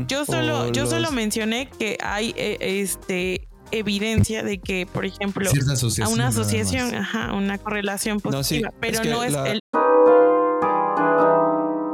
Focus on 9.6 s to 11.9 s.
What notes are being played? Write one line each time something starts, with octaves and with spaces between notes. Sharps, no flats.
C#4 D#4 G4 B4
F4 F5 C6
G3 G#4 D5 D6
E3 D4 G#4
G3 D#4 E5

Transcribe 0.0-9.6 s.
no. Yo solo, yo los- solo mencioné que hay eh, este evidencia de que, por ejemplo, a una asociación, ajá, una correlación No, sí, positiva, pero que no es la- el